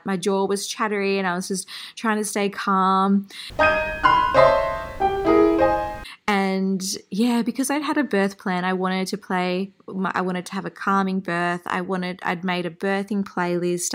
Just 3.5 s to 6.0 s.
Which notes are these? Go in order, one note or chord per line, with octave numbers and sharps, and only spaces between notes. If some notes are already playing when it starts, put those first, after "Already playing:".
D#5 A#5 G6 G#6 D#7
B5 C6 F6 F#6
C5 C#5 D#5 E5 A5 C6
G4 G5
E4 G#4 A#4
C5 D#5 G#5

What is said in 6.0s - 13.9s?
And yeah, because I'd had a birth plan, I wanted to play, I wanted to have a calming birth. I wanted, I'd made a birthing playlist.